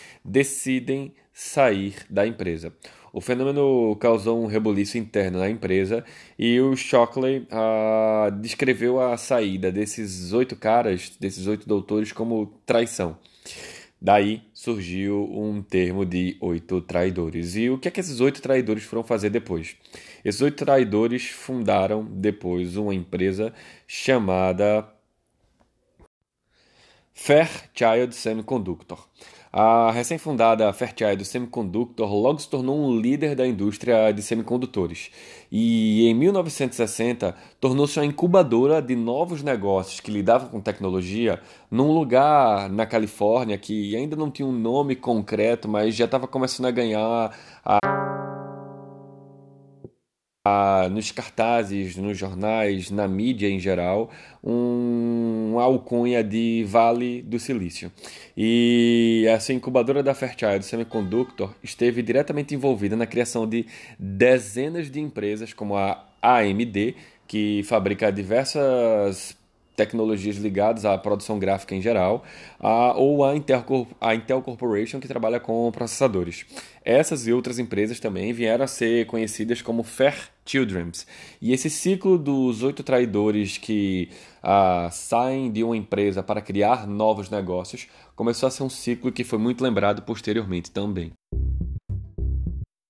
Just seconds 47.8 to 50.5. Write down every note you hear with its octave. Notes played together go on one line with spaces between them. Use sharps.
C#3 G3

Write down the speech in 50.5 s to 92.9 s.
nos cartazes, nos jornais, na mídia em geral, um, alcunha de Vale do Silício. E essa incubadora da Fairchild Semiconductor esteve diretamente envolvida na criação de dezenas de empresas como a AMD, que fabrica diversas tecnologias ligadas à produção gráfica em geral, a, ou a Intel, a Intel Corporation, que trabalha com processadores. Essas e outras empresas também vieram a ser conhecidas como Fair Children's. E esse ciclo dos oito traidores que a, saem de uma empresa para criar novos negócios começou a ser um ciclo que foi muito lembrado posteriormente também.